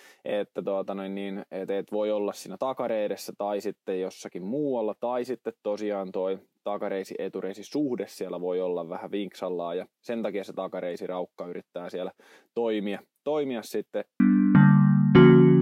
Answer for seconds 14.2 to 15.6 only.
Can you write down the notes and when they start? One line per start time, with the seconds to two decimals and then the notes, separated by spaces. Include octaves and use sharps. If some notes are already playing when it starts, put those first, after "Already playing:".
Already playing: G3 B3 D4
14.55 D3 G3 A#3
15.15 D3 F3 A#3 C#4 F#4